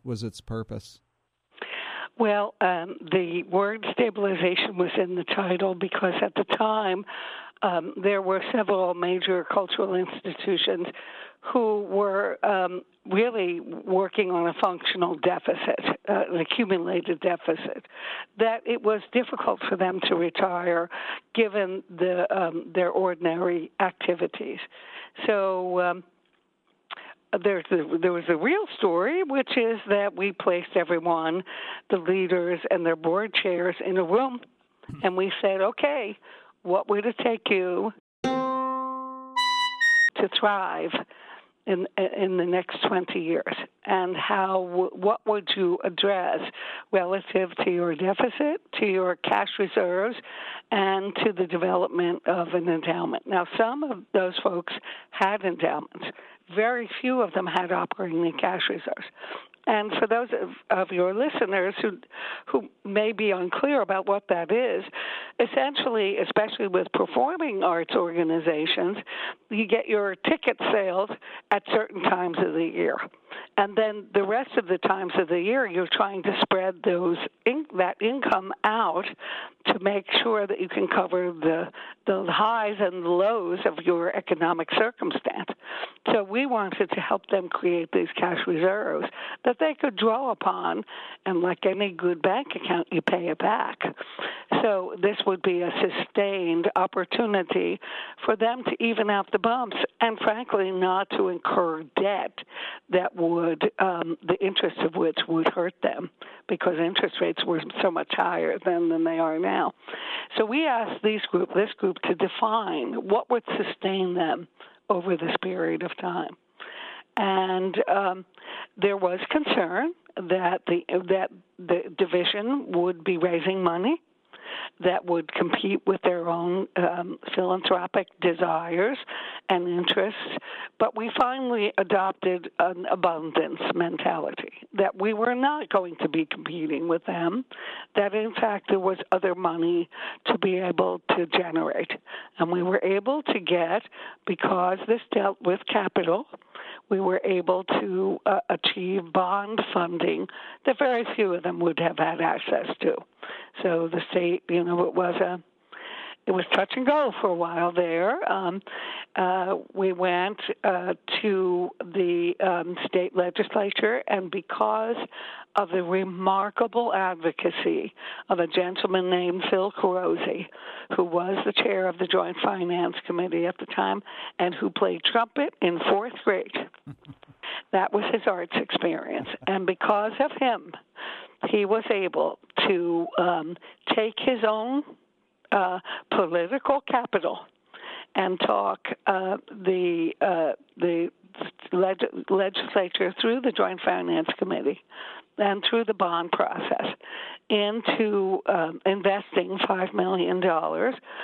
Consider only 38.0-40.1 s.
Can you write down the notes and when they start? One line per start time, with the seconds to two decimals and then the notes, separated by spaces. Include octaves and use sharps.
38.24 C4
39.36 B5
39.81 A#6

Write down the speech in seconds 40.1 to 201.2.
to thrive in in the next 20 years? And how what would you address relative to your deficit to your cash reserves and to the development of an endowment? Now some of those folks had endowments very few of them had operating cash reserves and for those of, of your listeners who who may be unclear about what that is, essentially, especially with performing arts organizations, you get your ticket sales at certain times of the year. And then the rest of the times of the year, you're trying to spread those in, that income out to make sure that you can cover the the highs and lows of your economic circumstance. So we wanted to help them create these cash reserves that they could draw upon, and like any good bank account, you pay it back. So this would be a sustained opportunity for them to even out the bumps, and frankly, not to incur debt that would um, the interest of which would hurt them because interest rates were so much higher then than they are now. So we asked these group, this group, to define what would sustain them over this period of time, and um, there was concern that the that the division would be raising money that would compete with their own um, philanthropic desires and interests. But we finally adopted an abundance mentality that we were not going to be competing with them, that in fact there was other money to be able to generate. And we were able to get, because this dealt with capital, we were able to uh, achieve bond funding that very few of them would have had access to. So the state, you know, it was a it was touch and go for a while there. Um, uh, we went uh, to the um, state legislature, and because of the remarkable advocacy of a gentleman named Phil Carosi, who was the chair of the Joint Finance Committee at the time and who played trumpet in fourth grade. that was his arts experience. And because of him, he was able to um, take his own uh, political capital and talk uh, the uh, the leg- legislature through the Joint Finance Committee and through the bond process into um, investing five million dollars